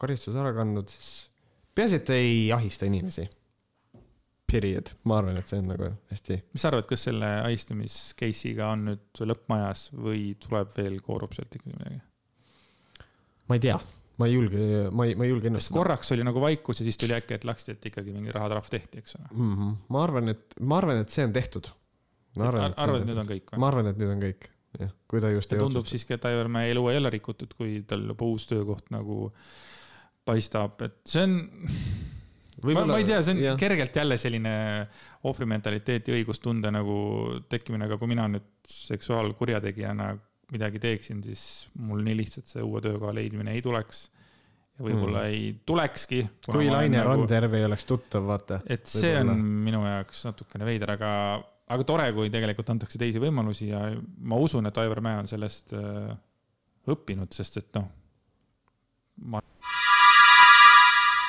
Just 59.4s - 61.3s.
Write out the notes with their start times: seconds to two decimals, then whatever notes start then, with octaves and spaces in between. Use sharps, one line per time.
59.61 B5 D6 D#6 F6 G#6 A#6